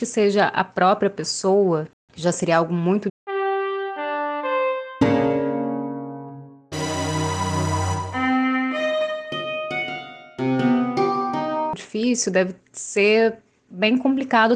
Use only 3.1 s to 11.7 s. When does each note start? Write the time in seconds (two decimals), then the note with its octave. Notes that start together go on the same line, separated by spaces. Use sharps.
3.28 G4
3.97 D4
4.43 C5
5.01 C#3 A#3 C#4 D4
6.72 F#2 D#3 B5
8.13 C4
8.73 D#5
9.32 D#5
9.71 F#5
9.88 F5
10.39 C3
10.59 B3
10.97 G4
11.33 D#4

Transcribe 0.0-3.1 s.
que seja a própria pessoa, que já seria algo muito